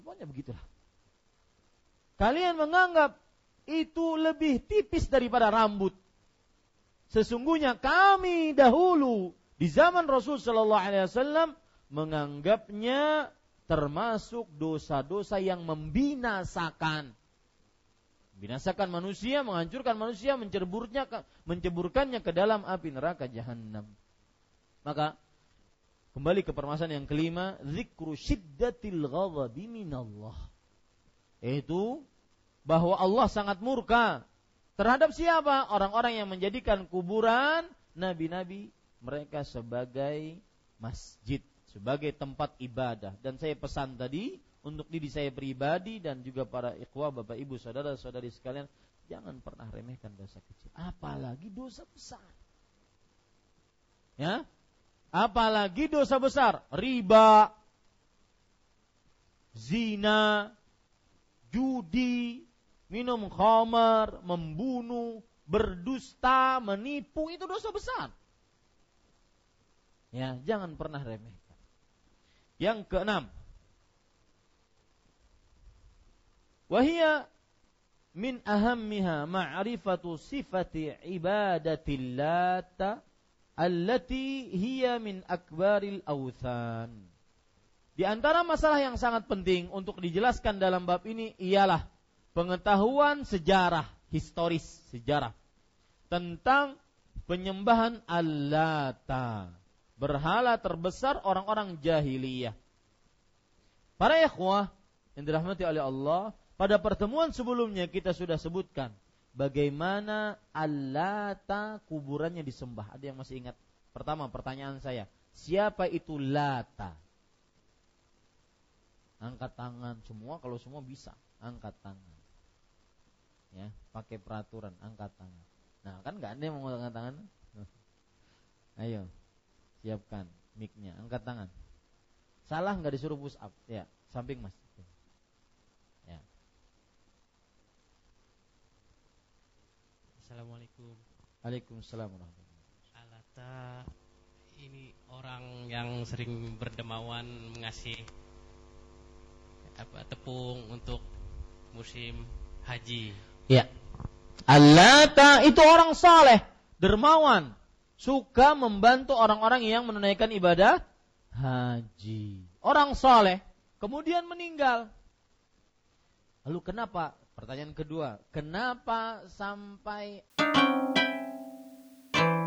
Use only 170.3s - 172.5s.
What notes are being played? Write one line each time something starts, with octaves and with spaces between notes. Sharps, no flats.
D4 D#4 F5
C4 C#4 F#5 G5
E5 G5 G#5 B5
E3 E4 C5 D5